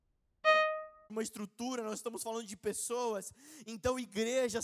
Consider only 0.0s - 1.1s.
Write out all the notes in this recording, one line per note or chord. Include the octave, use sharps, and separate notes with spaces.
D#5